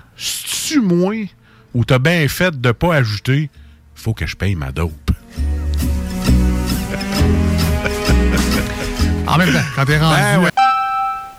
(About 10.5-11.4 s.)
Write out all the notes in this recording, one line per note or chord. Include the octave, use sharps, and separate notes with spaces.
G5 E6